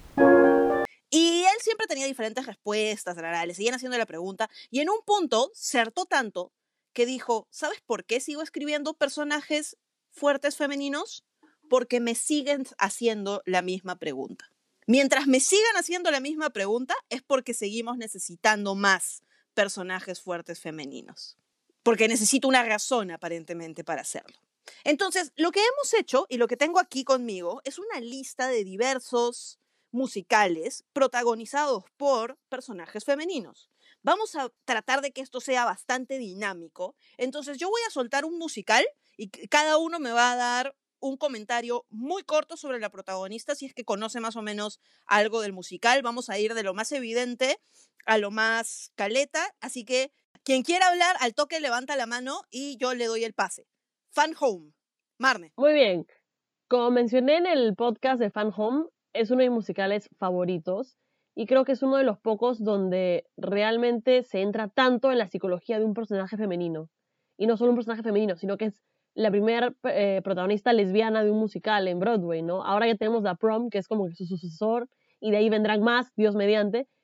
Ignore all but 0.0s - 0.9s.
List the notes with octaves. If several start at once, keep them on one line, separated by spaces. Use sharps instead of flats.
C#4 F4 A#4 C#5 G#5
G5
D5